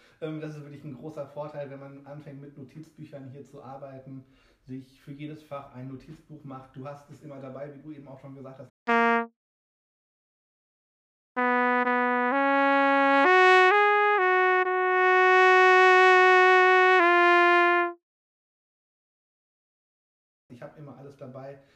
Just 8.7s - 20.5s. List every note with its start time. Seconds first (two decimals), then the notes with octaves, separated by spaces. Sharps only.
8.88 A#3
11.37 B3
11.85 B3
12.32 C#4
13.25 F#4
13.71 G#4
14.19 F#4
14.65 F#4
17.00 F4